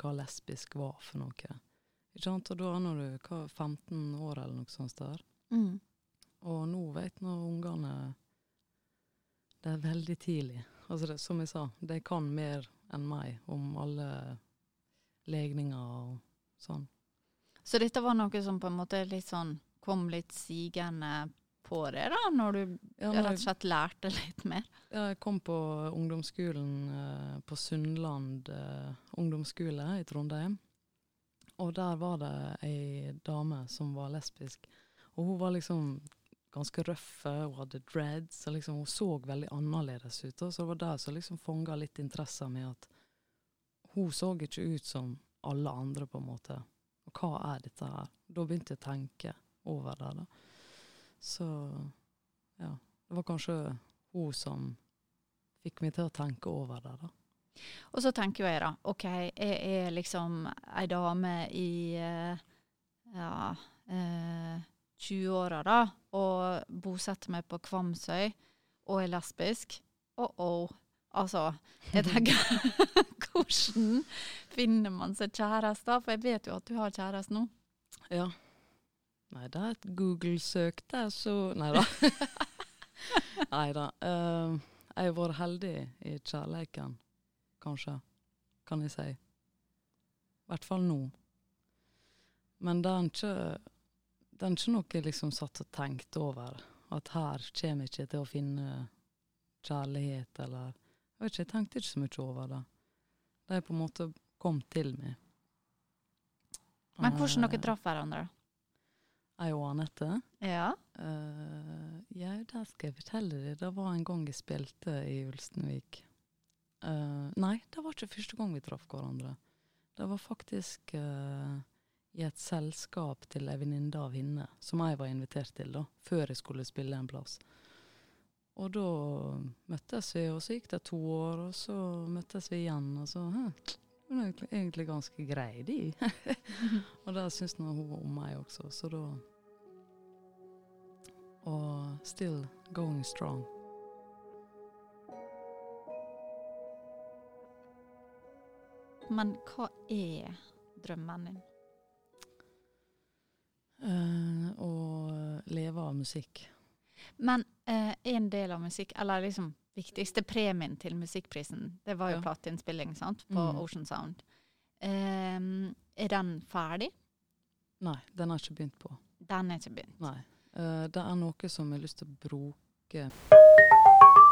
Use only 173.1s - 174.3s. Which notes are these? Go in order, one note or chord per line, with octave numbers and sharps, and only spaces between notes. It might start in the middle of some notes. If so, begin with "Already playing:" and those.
D#5
A#6
A5
G5
C#6
D6